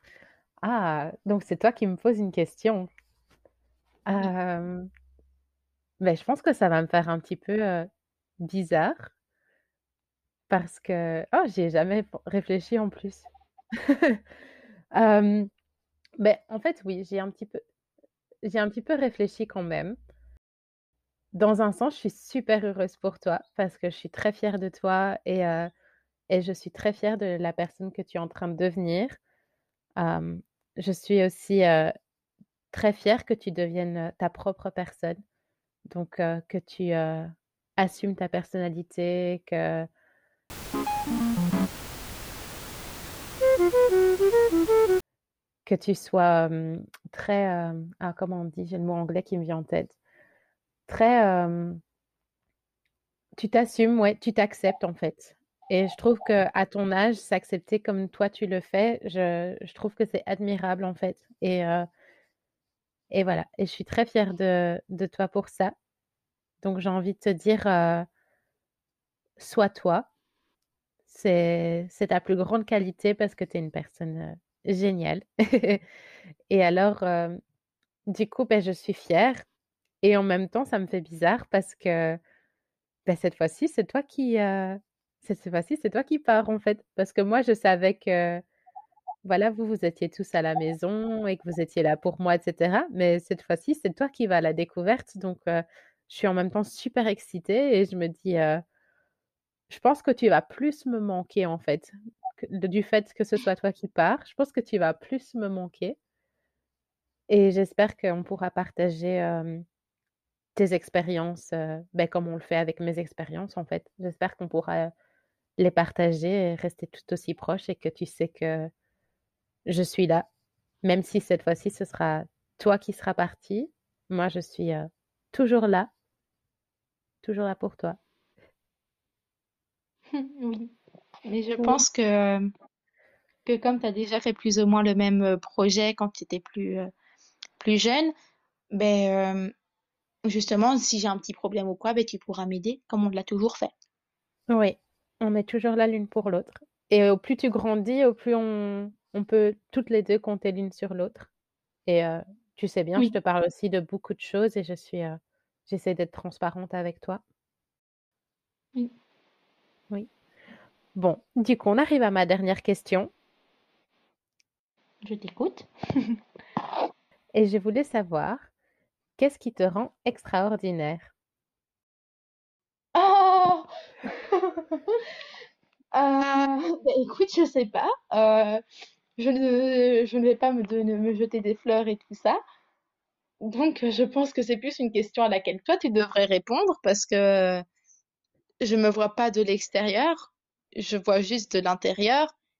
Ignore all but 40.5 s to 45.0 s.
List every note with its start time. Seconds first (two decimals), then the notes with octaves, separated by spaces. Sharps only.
40.74 C#4 F4 G#4
40.87 G#5
41.07 A#3 D4
41.20 A#3
41.37 F3
41.52 F#3 G3 B3 C#4 E4 G#4
43.40 C5
43.58 F4
43.72 B4
43.90 F#4
44.19 G4
44.31 A#4
44.51 E4
44.67 A4
44.87 F#4